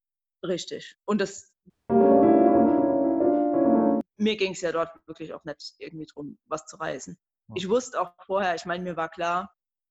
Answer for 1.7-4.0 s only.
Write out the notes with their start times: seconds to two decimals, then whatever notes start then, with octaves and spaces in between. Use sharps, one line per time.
1.90 G3 A#3
2.00 A3 C#4
2.11 A#3 D4
2.23 C#4 E4
2.38 D4 F4
2.47 C#4 E4
2.55 A#3 D4
2.66 C#4 E4
2.77 C#4 E4
2.88 C#4 E4
3.04 C#4 E4
3.20 D4 F4
3.53 C#4 E4
3.65 A#3 D4
3.75 A3 C#4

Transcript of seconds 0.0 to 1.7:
Richtig. Und das,